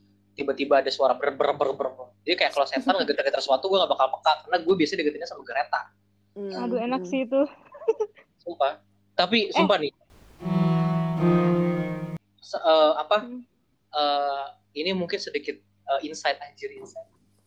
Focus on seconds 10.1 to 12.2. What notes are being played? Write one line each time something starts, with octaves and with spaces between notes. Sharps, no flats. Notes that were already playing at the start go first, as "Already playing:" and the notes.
E3 F#3
D#3 F3
D#3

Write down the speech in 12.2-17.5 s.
se- eh, apa Hmm. eh, ini mungkin sedikit eh, insight anjir insight.